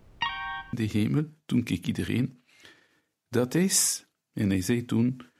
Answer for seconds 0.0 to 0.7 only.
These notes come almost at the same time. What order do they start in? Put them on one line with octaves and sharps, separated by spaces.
A#5 C#6 G5